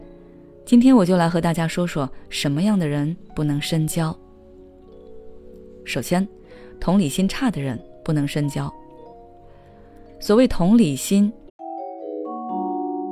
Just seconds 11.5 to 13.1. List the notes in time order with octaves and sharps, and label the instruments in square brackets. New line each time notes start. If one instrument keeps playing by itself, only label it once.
[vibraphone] E4 E5 F#5 G5
G4 C#5
D#4 G#4 B4 C#5 E5
A#3 F#5 C#6
G3 D4 F4 F#4 F#5 A#5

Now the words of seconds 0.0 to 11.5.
今天我就来和大家说说什么样的人不能深交。首先，同理心差的人不能深交。所谓同理心。